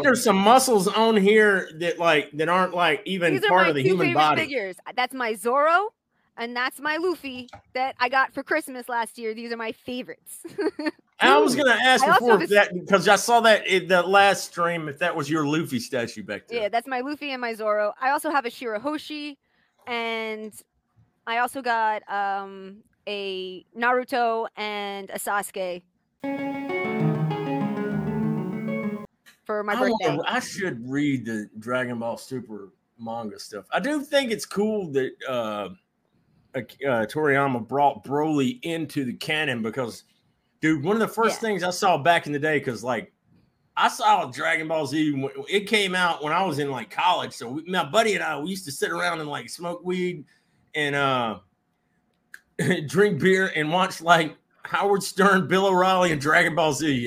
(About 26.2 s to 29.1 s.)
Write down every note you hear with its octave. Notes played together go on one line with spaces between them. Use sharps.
C#4
C#4
C#4
F#4
A3
D#3
D#3
G#4
C#4
G#3
G#3
D#2
A3
D#3
F#3
A3
C#5
G#3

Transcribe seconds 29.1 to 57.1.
for my I, birthday. wanna- I should read the Dragon Ball Super manga stuff. I do think it's cool that uh, uh, Toriyama brought Broly into the canon because, dude, one of the first Yeah. things I saw back in the day, because like I saw Dragon Ball Z, it came out when I was in like college. So we, my buddy and I, we used to sit around and like smoke weed and uh, drink beer and watch like Howard Stern, Bill O'Reilly, and Dragon Ball Z.